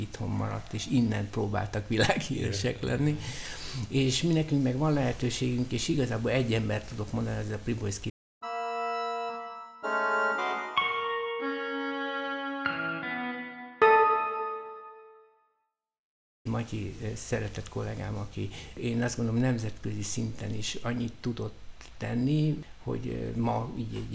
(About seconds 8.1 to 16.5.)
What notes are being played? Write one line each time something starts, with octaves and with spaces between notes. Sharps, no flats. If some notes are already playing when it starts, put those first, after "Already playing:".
A#3 B5 E6
G#3 A3 C#4 D#4 F6
F#4 B4 D#5 C6 D6
A#4 C#6
C#4
E3 F6
B3
A4 D#6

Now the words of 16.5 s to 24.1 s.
Matyi szeretett kollégám, aki én azt gondolom nemzetközi szinten is annyit tudott tenni, hogy ma így egy